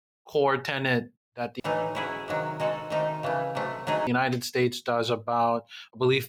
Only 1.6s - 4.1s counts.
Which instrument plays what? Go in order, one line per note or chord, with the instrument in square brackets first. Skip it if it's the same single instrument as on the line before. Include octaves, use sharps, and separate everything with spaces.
[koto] A2 E3 A3 D#4
F#3 C#4 E4 G#4
C3 D#3 F#3
G#3 D#4 F#4 A4
C3 D#3 A3 D#4 A4
C#3 E3 A3
C3 F#3 A3
F#3 A3 D#4 G#4